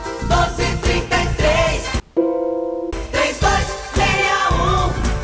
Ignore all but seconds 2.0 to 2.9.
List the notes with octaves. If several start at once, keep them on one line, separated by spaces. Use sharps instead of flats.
E4 F4 B4 C5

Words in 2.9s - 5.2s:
3261